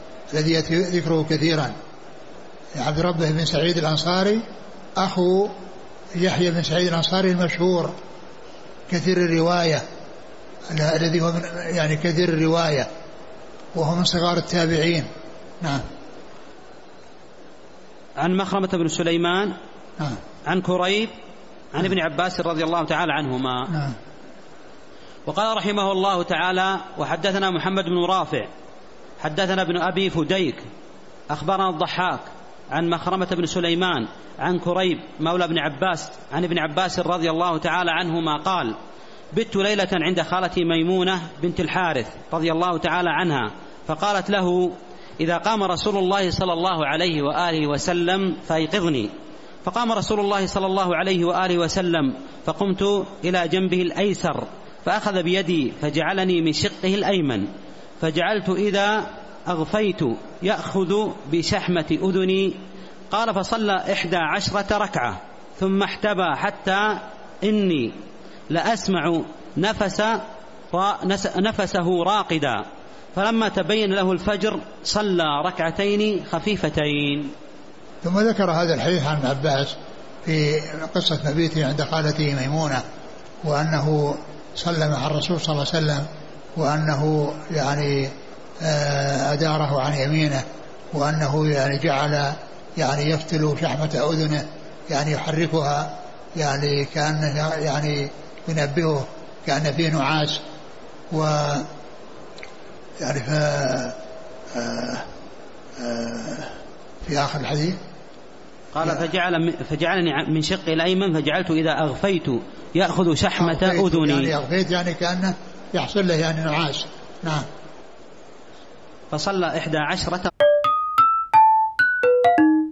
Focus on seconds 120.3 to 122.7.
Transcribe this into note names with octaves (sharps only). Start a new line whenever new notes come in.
D5
D#6
E6
A5
F#6
B4
F5
D#4